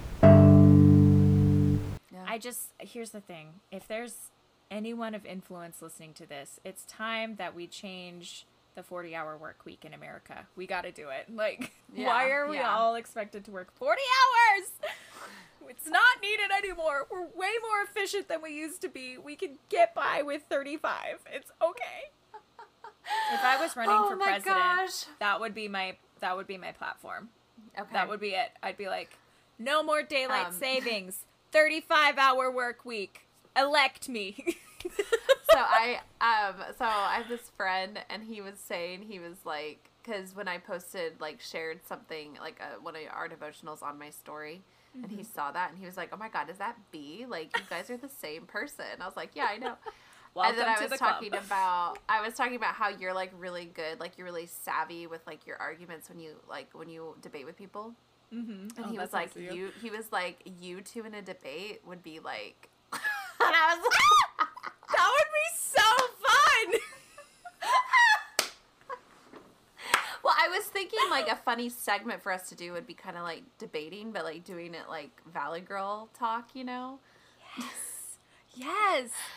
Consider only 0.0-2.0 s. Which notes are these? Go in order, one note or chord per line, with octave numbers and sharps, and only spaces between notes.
G2 D3 E5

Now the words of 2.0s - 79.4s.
Yeah. I just here's the thing: if there's anyone of influence listening to this, it's time that we change the 40 hour work week in America. We got to do it. Like, Yeah, why are we yeah. all expected to work 40 hours? It's not needed anymore. We're way more efficient than we used to be. We can get by with 35. It's okay. If I was running Oh for president, gosh. that would be my that would be my platform. okay That would be it. I'd be like, no more daylight Um, savings. 35 hour work week. Elect me. so I um so I have this friend and he was saying he was like because when I posted like shared something like uh one of our devotionals on my story, and Mm-hmm. he saw that and he was like, "Oh my god, is that B? Like you guys are the same person." I was like, "Yeah, I know." Welcome and then I was the club. talking about I was talking about how you're like really good, like you're really savvy with like your arguments when you like when you debate with people. Mm-hmm. And he was like, you. He was like, you two in a debate would be like, and I was like, That would be so fun. well, I was thinking like a funny segment for us to do would be kind of like debating, but like doing it like Valley Girl talk, you know, Yes. yes.